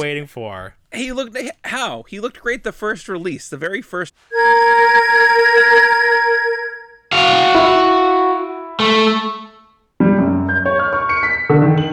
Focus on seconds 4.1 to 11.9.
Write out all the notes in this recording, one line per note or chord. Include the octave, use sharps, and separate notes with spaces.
A#4 G#6
F#4 F5
E4
A3
G3
F#2
G6
C#5
F6
C#6
C#7
B6
D3
D#3
F#7